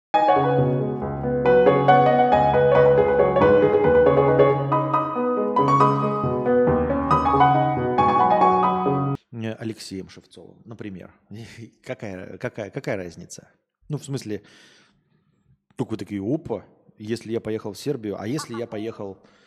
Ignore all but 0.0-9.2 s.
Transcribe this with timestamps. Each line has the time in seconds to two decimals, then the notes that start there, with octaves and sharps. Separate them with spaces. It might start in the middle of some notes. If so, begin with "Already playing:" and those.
0.14 D#4 D#5 G#5
0.28 C#5 F#5
0.36 C#3
0.44 B4
0.58 B2
0.80 G#3
1.01 C#2
1.23 B3
1.45 F#3 B4
1.66 C#3 G#4 C#5
1.88 B3 C#5 F#5
2.06 B3 D#5
2.19 F#5
2.32 C#2 D#5 G#5
2.53 C#2 B4 D#5
2.72 C#5
2.75 C#2 B4 D#5
2.86 B4
2.98 C#2 G#4
3.08 B4
3.19 F#3 G#4 C#5
3.36 C#5
3.40 G#2 B4
3.62 D#3 G#4
3.73 G#4
3.84 D#2 B4
3.95 B4
4.06 C#3 G#4 C#5
4.17 G#4 C#5
4.28 D#4 B4
4.39 G#4 C#5
4.50 C#3
4.71 D#4 B5 D#6
4.93 D#4 B5 D#6
5.15 B3
5.37 G#3
5.56 C#3 B5
5.68 C#6
5.80 G#3 B5 D#6
6.02 G#3
6.23 B2
6.46 B3
6.67 D#2
6.90 C#4
7.11 D#2 B5 D#6
7.25 G#5 C#6
7.33 C#3
7.40 F#5 B5
7.54 D#4
7.77 B2
7.98 G#2 G#5 C#6
8.08 G#5 C#6
8.19 F#3 F#5 B5
8.30 D#5 G#5
8.41 F#3 G#5 C#6
8.63 F#3 B5 D#6
8.86 C#3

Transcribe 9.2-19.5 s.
Алексеем Шевцовым, например? Какая, какая, какая разница? Ну, в смысле, только вы такие, опа, если я поехал в Сербию, а если я поехал